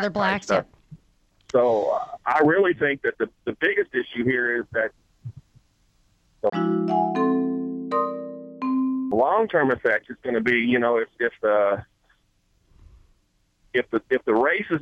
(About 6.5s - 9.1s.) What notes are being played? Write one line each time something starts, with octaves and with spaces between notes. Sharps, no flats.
F3 G#3 D4 E4 F#4
E5 F#5 G#5
C4 A4 C6
A#4 D5 C6 D#6
C4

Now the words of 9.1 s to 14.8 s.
long term effect is going to be, you know, if if the if the if the races